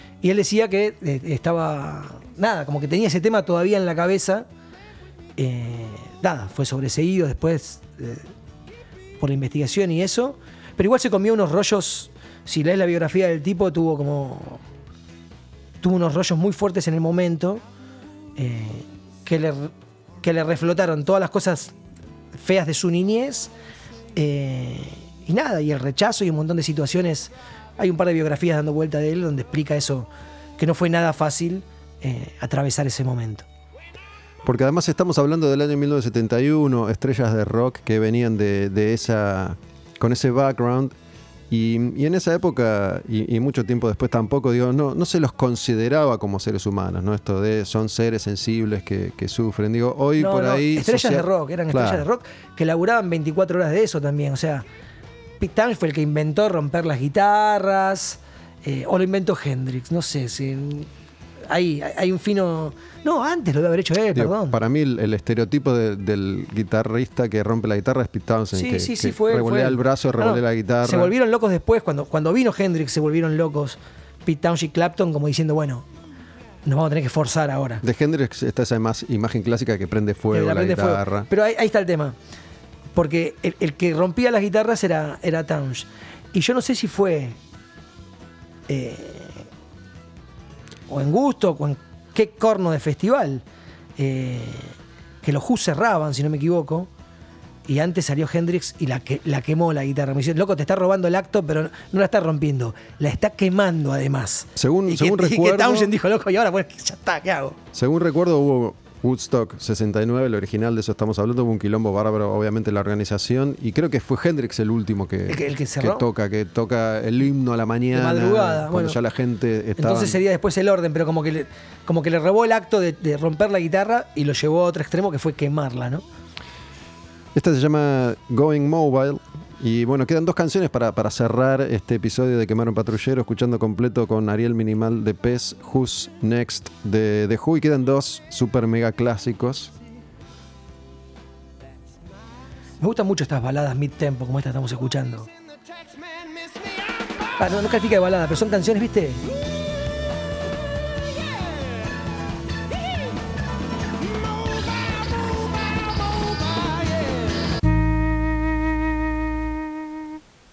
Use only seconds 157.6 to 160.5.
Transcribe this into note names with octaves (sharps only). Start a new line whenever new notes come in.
A1 D#4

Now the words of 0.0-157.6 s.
Y él decía que eh, estaba, nada, como que tenía ese tema todavía en la cabeza. Eh, nada, fue sobreseído después eh, por la investigación y eso. Pero igual se comió unos rollos, si lees la biografía del tipo, tuvo como... Tuvo unos rollos muy fuertes en el momento que, le, que le reflotaron todas las cosas feas de su niñez. y nada, y el rechazo y un montón de situaciones hay un par de biografías dando vuelta de él donde explica eso, que no fue nada fácil eh, atravesar ese momento. Porque además estamos hablando del año 1971, estrellas de rock que venían de, esa, con ese background Y, en esa época, y, mucho tiempo después tampoco, digo, no, no se los consideraba como seres humanos, ¿no? Esto de son seres sensibles que, sufren. Digo, hoy por ahí. Estrellas de rock, eran estrellas de rock que laburaban 24 horas de eso también. O sea, Pete fue el que inventó romper las guitarras. Eh, o lo inventó Hendrix, no sé si hay, hay un fino. No, antes lo debe haber hecho él, perdón. Para mí, el, estereotipo del guitarrista que rompe la guitarra es Pete Townsend. Sí, que, sí, sí, fue. Revolea el brazo, revolea la guitarra. Se volvieron locos después, cuando, cuando vino Hendrix, se volvieron locos. Pete Townshend y Clapton, como diciendo, bueno, nos vamos a tener que forzar ahora. De Hendrix está esa imagen clásica que prende fuego la, guitarra. Pero ahí, está el tema. Porque el, que rompía las guitarras era, era Y yo no sé si fue. Eh, o en gusto, o en qué corno de festival, eh, que los Who cerraban, si no me equivoco, y antes salió Hendrix y la, que, la quemó la guitarra. Me dice, loco, te está robando el acto, pero no, la está rompiendo, la está quemando además. Según, según recuerdo. Y que Townshend dijo, loco, y ahora pues ya está, ¿qué hago? Según recuerdo, hubo Woodstock 69, el original de eso estamos hablando, hubo un quilombo bárbaro, obviamente, la organización, y creo que fue Hendrix el último que, que, toca, que toca el himno a la mañana, madrugada, cuando ya la gente estaba... Entonces sería después el orden, pero como que le, como que le robó el acto de, de romper la guitarra y lo llevó a otro extremo que fue quemarla, ¿no? Esta se llama Going Mobile y bueno, quedan dos canciones para, para cerrar este episodio de Quemar un Patrullero, escuchando completo con Ariel Minimal de Pez, Who's Next de, de Who, y quedan dos super mega clásicos. Me gustan mucho estas baladas mid-tempo, como esta estamos escuchando. Ah, no, no califica de balada, pero son canciones, ¿viste?